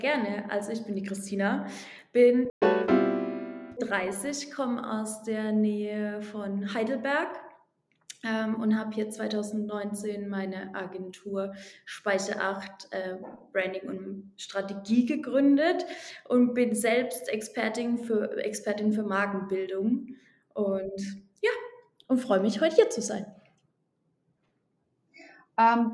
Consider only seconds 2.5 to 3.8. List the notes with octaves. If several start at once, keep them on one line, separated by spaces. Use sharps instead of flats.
G3 A3 F#4 B4 C#5 A5
B2 G3 C4 E4 F4